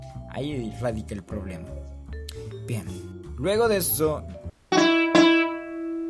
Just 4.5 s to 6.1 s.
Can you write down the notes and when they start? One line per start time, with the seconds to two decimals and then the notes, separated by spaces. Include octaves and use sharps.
4.72 F#4
4.77 E4
5.15 E4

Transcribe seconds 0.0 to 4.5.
ahí radica el problema. Bien, luego de eso